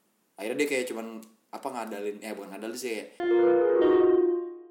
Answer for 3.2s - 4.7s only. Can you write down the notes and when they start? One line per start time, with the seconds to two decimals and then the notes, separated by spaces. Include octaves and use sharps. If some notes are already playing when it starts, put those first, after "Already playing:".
Already playing: F4
3.31 A#4
3.39 B4
3.46 A#4
3.61 G#4
3.69 F4
3.76 F#4
3.81 D#4
3.90 F4